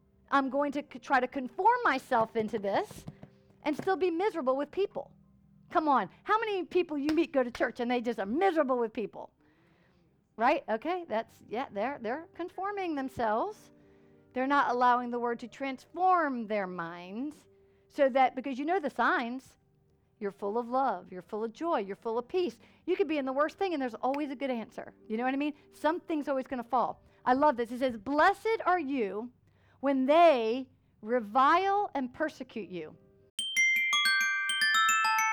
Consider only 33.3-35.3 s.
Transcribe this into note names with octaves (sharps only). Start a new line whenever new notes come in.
G7
C7
D7
D6
G6
D7
G7
A6
E6
E7
A5
C#7